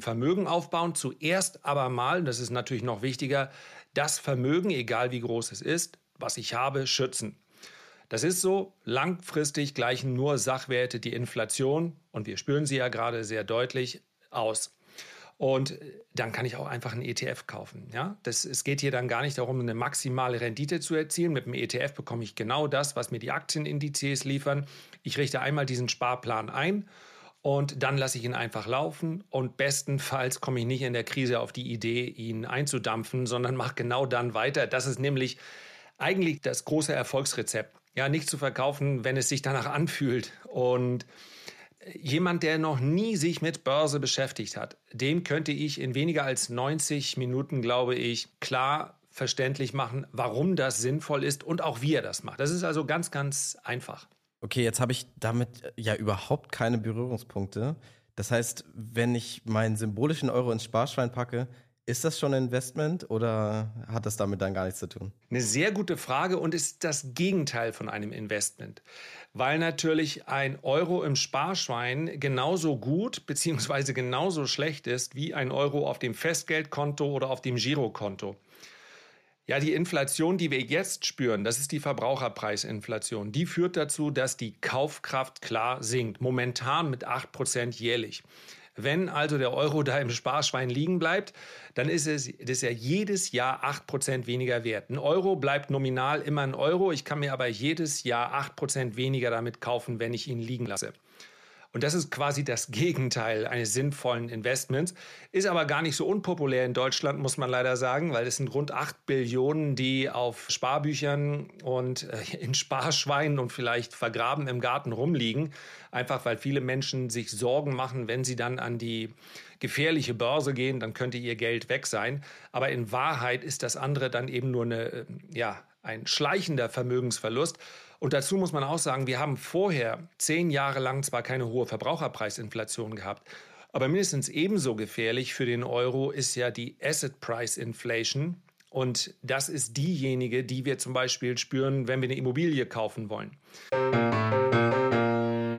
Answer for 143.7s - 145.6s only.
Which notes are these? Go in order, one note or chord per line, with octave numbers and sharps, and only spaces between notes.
C3 C4
A#2 A#3
A2 A3
C3 C4
A#2 A#3
C3 C4
A#2 A#3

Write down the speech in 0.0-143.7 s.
Vermögen aufbauen. Zuerst aber mal, das ist natürlich noch wichtiger, das Vermögen, egal wie groß es ist, was ich habe, schützen. Das ist so, langfristig gleichen nur Sachwerte die Inflation, und wir spüren sie ja gerade sehr deutlich, aus. Und dann kann ich auch einfach einen ETF kaufen. Ja? Das, es geht hier dann gar nicht darum, eine maximale Rendite zu erzielen. Mit dem ETF bekomme ich genau das, was mir die Aktienindizes liefern. Ich richte einmal diesen Sparplan ein und dann lasse ich ihn einfach laufen und bestenfalls komme ich nicht in der Krise auf die Idee, ihn einzudampfen, sondern mache genau dann weiter. Das ist nämlich eigentlich das große Erfolgsrezept. Ja, nicht zu verkaufen, wenn es sich danach anfühlt. Und jemand, der noch nie sich mit Börse beschäftigt hat, dem könnte ich in weniger als 90 Minuten, glaube ich, klar verständlich machen, warum das sinnvoll ist und auch wie er das macht. Das ist also ganz, ganz einfach. Okay, jetzt habe ich damit ja überhaupt keine Berührungspunkte. Das heißt, wenn ich meinen symbolischen Euro ins Sparschwein packe, ist das schon ein Investment oder hat das damit dann gar nichts zu tun? Eine sehr gute Frage und ist das Gegenteil von einem Investment. Weil natürlich ein Euro im Sparschwein genauso gut bzw. genauso schlecht ist wie ein Euro auf dem Festgeldkonto oder auf dem Girokonto. Ja, die Inflation, die wir jetzt spüren, das ist die Verbraucherpreisinflation. Die führt dazu, dass die Kaufkraft klar sinkt. Momentan mit 8% jährlich. Wenn also der Euro da im Sparschwein liegen bleibt, dann ist es das ist ja jedes Jahr 8% weniger wert. Ein Euro bleibt nominal immer ein Euro. Ich kann mir aber jedes Jahr 8% weniger damit kaufen, wenn ich ihn liegen lasse. Und das ist quasi das Gegenteil eines sinnvollen Investments. Ist aber gar nicht so unpopulär in Deutschland, muss man leider sagen, weil es sind rund 8 Billionen, die auf Sparbüchern und äh, in Sparschweinen und vielleicht vergraben im Garten rumliegen. Einfach weil viele Menschen sich Sorgen machen, wenn sie dann an die gefährliche Börse gehen, dann könnte ihr Geld weg sein. Aber in Wahrheit ist das andere dann eben nur eine, äh, ja, ein schleichender Vermögensverlust. Und dazu muss man auch sagen, wir haben vorher zehn Jahre lang zwar keine hohe Verbraucherpreisinflation gehabt, aber mindestens ebenso gefährlich für den Euro ist ja die Asset Price Inflation. Und das ist diejenige, die wir zum Beispiel spüren, wenn wir eine Immobilie kaufen wollen.